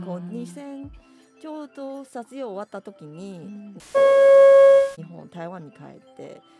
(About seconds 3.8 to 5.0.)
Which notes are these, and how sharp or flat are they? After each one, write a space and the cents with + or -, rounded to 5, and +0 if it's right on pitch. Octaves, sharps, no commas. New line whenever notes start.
C#5 -20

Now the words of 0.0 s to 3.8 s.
こう2000 ちょうど撮影終わった時にうん。